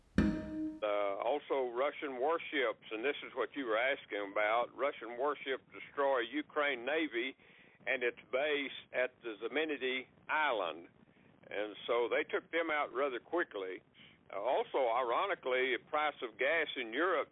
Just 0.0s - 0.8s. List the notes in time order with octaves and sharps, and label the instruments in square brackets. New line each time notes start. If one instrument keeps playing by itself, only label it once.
[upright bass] D#4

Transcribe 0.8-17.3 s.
uh, also Russian warships, and this is what you were asking about, Russian warships destroy Ukraine Navy and its base at the Zmiinyi Island and so they took them out rather quickly. Uh, also, ironically, the price of gas in Europe